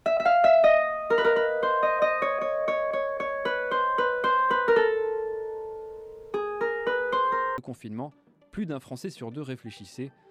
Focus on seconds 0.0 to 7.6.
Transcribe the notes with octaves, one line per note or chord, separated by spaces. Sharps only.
E5
E5
F5
E5
D#5
A#4
B4
A#4
B4
C5
D#5
D#5
C#5
C#5
C#5
C#5
C#5
B4
C5
B4
C5
B4
A#4
A4
G#4
A#4
B4
C5
A#4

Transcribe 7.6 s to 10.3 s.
confinement, plus d'un Français sur deux réfléchissait